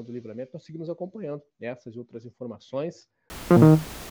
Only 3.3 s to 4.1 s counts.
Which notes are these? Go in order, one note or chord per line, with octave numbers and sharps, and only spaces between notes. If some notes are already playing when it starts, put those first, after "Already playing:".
F3
A#2
D#3